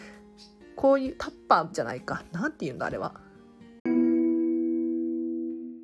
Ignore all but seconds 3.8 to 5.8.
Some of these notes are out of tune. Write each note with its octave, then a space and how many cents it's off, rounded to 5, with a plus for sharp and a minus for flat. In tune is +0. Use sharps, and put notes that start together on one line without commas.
B3 +0 E4 +0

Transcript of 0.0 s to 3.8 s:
こういうタッパーじゃないか。何て言うんだあれは。